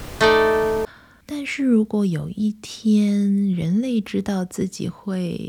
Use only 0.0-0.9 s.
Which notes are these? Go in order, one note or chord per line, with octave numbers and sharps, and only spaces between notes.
A3 D#4 D5